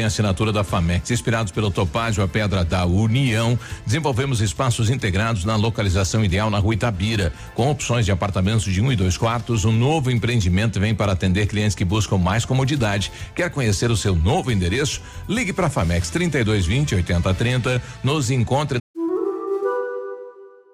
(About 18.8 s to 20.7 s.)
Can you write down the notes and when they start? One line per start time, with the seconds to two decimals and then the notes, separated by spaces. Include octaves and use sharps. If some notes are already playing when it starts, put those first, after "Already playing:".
18.96 E4
19.09 F#4
19.17 A4
19.23 G4
19.49 G4
19.64 B4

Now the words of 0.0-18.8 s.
assinatura da FAMEX. Inspirados pelo Topázio, a Pedra da União, desenvolvemos espaços integrados na localização ideal na rua Itabira, com opções de apartamentos de um e dois quartos. Um novo empreendimento vem para atender clientes que buscam mais comodidade. Quer conhecer o seu novo endereço? Ligue para a FAMEX 3220 8030, nos encontre